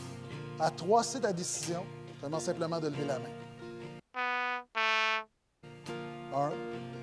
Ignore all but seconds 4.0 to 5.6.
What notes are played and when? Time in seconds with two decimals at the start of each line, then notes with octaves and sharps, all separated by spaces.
4.16 B3
4.76 A3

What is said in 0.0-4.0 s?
À trois, c'est ta décision. Je te demande simplement de lever la main.